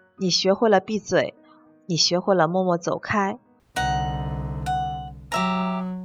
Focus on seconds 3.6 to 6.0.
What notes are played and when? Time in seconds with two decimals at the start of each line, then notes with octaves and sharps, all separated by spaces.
3.76 C2 D3 D#4 F#5
4.66 F#5
5.32 F#3 G4 E5 A#5